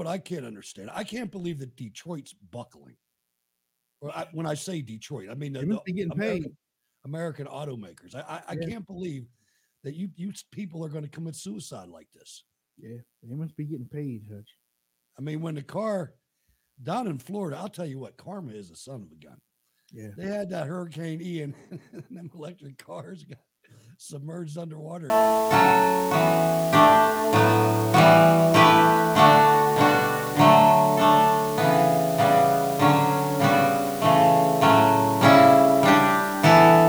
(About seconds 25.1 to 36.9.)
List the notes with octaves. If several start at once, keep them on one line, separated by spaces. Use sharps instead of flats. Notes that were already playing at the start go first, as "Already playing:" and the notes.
Already playing: A3 E4 A4
F#3 C#4 F#4 A4
E3 B3 F#4
A3 D4 G4
A2 F#3 B3
E3 G3 B3 F#4
A3 E4 G4 B4
D3 A3 D4 F#4
B2 G3 D4 F#4
D3 F#3 A3
A3 D4 A4
C#3 E3 B3
C#3 G3 B3
D3 F#3 C#4
C#3 G3 B3 F#4
C#3 E3 A3
A2 F#3 A3 C#4
C#3 G3 C#4 E4
G3 D4 G4
E3 B3 E4 A4